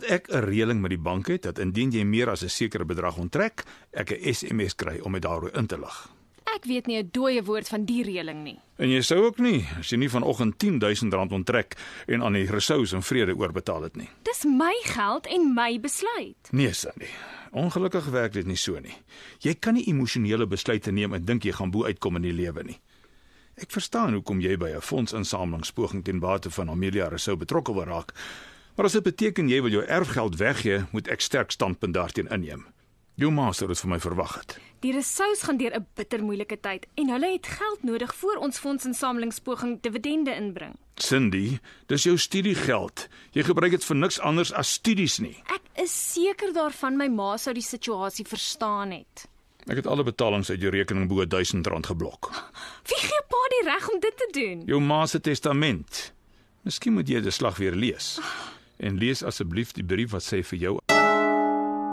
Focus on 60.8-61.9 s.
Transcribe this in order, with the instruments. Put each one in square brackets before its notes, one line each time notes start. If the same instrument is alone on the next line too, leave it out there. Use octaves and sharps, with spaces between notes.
[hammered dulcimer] G#3 D4 [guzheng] E5